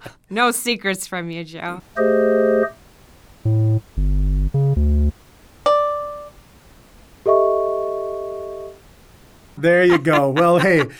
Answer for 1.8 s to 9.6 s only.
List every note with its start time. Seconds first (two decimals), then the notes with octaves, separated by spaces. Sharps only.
1.97 A3 G4 G#4 C5 D#5
3.45 A2
3.97 G1
4.54 C#3
4.76 D2
5.66 D5
7.26 G4 A4 D#5 E5 C#6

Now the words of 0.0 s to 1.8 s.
No secrets from you, Joe.